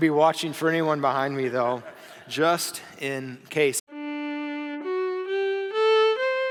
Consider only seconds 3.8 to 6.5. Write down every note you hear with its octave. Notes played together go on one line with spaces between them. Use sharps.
D4
F#4
G4
A4
C5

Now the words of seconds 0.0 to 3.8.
to be watching for anyone behind me, though, just in case.